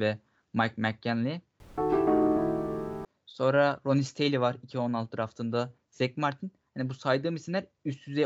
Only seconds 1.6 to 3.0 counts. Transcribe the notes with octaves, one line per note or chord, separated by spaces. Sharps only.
D#3 F#4 A4
E4 G4
A3 D#4 F#4
D#4
D#3 E4
A3